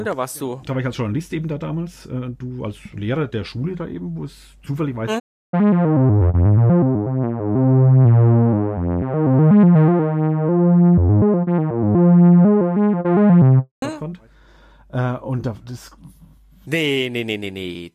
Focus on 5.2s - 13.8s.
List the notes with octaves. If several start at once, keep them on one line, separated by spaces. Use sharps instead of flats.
F3
G#3
F3
D#3
C3
G#2
F2
F2
G#2
A#2
F3
C3
G#2
C3
A#2
G#2
C3
A#2
G#2
F2
C3
D#3
C3
D#3
G#3
F3
D#3
F3
D#3
F3
F2
G#2
G#3
F3
F3
D#3
A#2
G#2
F3
G#3
F3
G#3
F3
F3
G#3
F3
C3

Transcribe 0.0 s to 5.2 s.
Da warst du. Da war ich als Journalist eben da damals, äh, du als Lehrer der Schule da eben, wo es zufälligerweise Mhm.